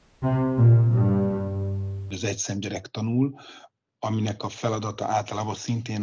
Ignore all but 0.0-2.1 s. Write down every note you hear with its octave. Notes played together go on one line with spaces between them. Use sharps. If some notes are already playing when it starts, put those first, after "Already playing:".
C3
A#2
G2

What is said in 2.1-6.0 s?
az egyszem gyerek tanul, aminek a feladata általában szintén